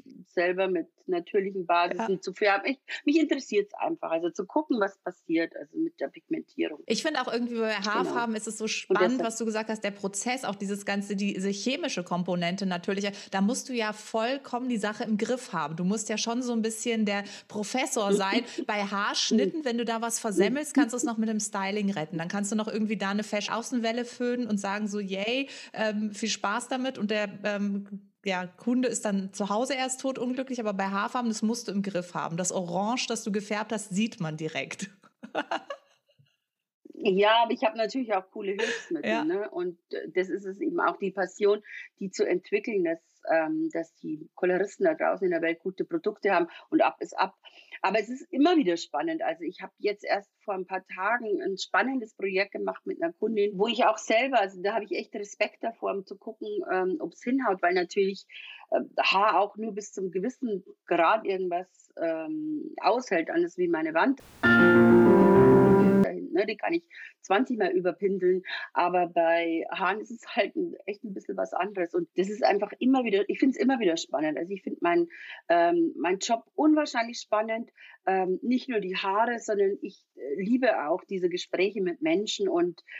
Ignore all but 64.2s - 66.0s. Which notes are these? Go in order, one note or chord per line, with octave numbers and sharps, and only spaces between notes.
A#2 F6 A6
F3
A#2
F3
G3
G3
C3
G3
G3
G3